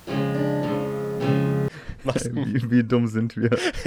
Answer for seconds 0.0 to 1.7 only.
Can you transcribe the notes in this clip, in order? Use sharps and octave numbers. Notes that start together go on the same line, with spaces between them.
F2 C#3 F3 G#3 F4
D4
F2 C#3 F3 G#3
F2 C#3 F3 G#3